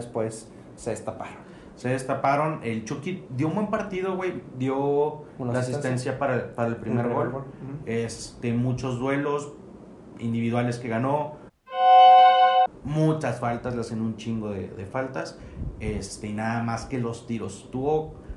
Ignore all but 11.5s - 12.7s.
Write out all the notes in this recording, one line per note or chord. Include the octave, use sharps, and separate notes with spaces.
C5 F#5